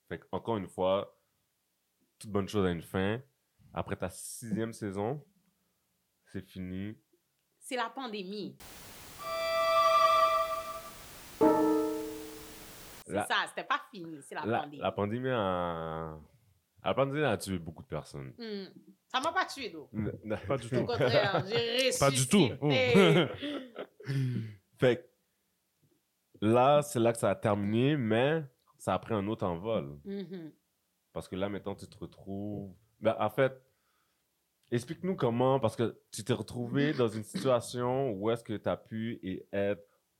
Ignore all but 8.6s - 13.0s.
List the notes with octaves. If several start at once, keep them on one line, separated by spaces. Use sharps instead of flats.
E5 D6
D#4 A4